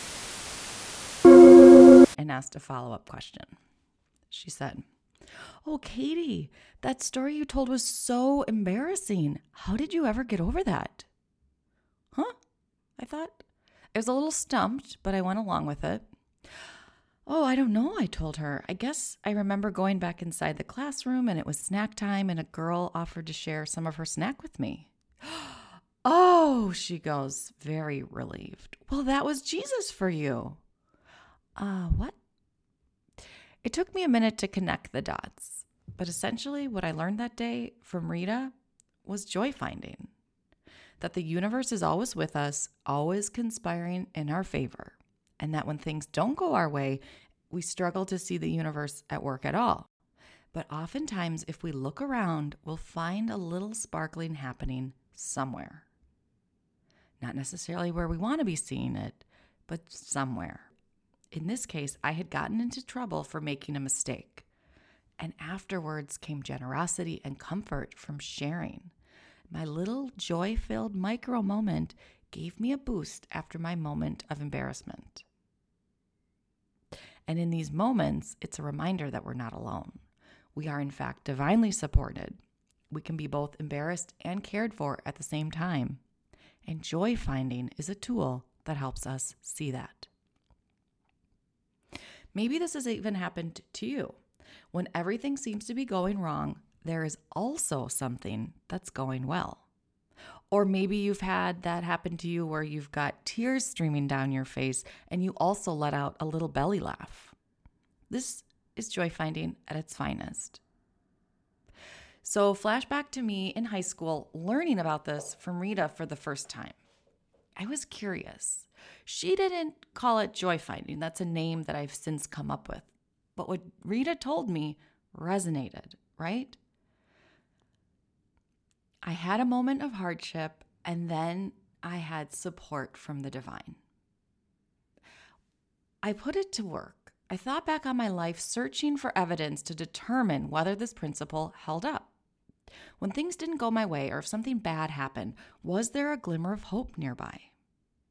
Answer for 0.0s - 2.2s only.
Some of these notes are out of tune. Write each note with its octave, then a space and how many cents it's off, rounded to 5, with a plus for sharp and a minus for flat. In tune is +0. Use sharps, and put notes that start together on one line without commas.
C4 -15 F4 +0 C#5 -35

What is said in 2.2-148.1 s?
and asked a follow up question. She said, Oh, Katie, that story you told was so embarrassing. How did you ever get over that? Huh? I thought. I was a little stumped, but I went along with it. Oh, I don't know, I told her. I guess I remember going back inside the classroom and it was snack time, and a girl offered to share some of her snack with me. Oh, she goes, very relieved. Well, that was Jesus for you. Uh, what? It took me a minute to connect the dots, but essentially, what I learned that day from Rita was joy finding that the universe is always with us, always conspiring in our favor, and that when things don't go our way, we struggle to see the universe at work at all. But oftentimes, if we look around, we'll find a little sparkling happening somewhere. Not necessarily where we want to be seeing it, but somewhere. In this case, I had gotten into trouble for making a mistake. And afterwards came generosity and comfort from sharing. My little joy filled micro moment gave me a boost after my moment of embarrassment. And in these moments, it's a reminder that we're not alone. We are, in fact, divinely supported. We can be both embarrassed and cared for at the same time. And joy finding is a tool that helps us see that. Maybe this has even happened to you. When everything seems to be going wrong, there is also something that's going well. Or maybe you've had that happen to you where you've got tears streaming down your face and you also let out a little belly laugh. This is joy finding at its finest. So, flashback to me in high school learning about this from Rita for the first time. I was curious. She didn't call it joy finding. That's a name that I've since come up with. But what Rita told me resonated, right? I had a moment of hardship and then I had support from the divine. I put it to work. I thought back on my life searching for evidence to determine whether this principle held up. When things didn't go my way or if something bad happened, was there a glimmer of hope nearby?